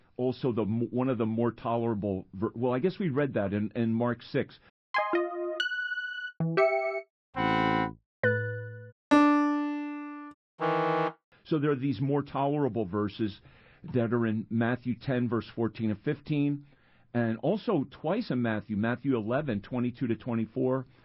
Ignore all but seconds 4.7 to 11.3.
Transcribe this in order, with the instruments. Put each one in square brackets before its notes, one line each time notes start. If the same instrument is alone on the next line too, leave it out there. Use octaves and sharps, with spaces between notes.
[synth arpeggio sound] D#5 G#5 C6
F4 D#5
F#6
E3
G4 E5 C#7
[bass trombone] A1 [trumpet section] C4 F#5 B5
[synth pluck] A2 B4 F#6 A6
[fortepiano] D4
[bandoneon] D#3 E3